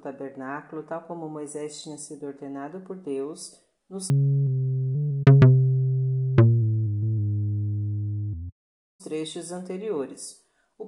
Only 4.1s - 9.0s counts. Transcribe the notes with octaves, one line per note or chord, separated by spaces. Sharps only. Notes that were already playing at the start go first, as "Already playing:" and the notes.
Already playing: C#3
C3
D3
C#3
C#3
C3
A#2
A2
G#2
A2
G#2
E2
F2